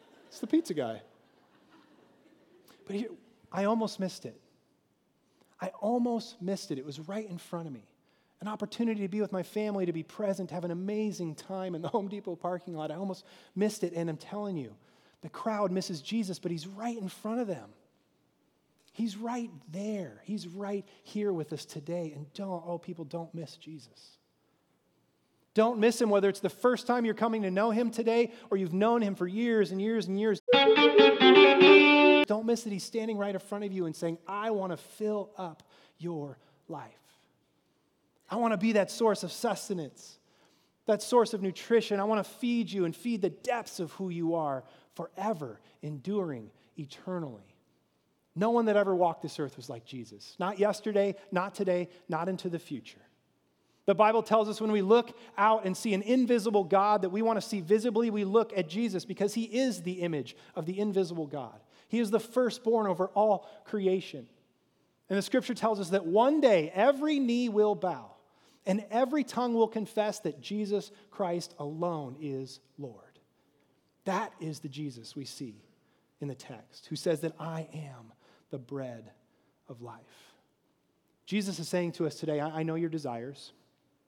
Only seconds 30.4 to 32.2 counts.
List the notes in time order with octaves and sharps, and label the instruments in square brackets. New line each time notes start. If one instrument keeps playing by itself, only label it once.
[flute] B4
[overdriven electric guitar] C#4
[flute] A4
[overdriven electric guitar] D4
[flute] A#4
G#4
[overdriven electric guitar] C#4 [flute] A4
[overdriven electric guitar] C4 [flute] F#4
[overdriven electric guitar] D4 [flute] G4
[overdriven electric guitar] C#4
[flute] F#4
[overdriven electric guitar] C#4
[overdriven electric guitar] D4 [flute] G4
[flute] F#4